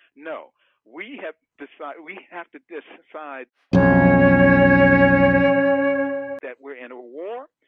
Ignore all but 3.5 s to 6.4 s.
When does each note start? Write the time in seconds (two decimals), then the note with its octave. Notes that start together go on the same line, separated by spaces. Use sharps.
3.73 B1 F2 C#4 C#5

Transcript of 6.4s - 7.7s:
that we're in a war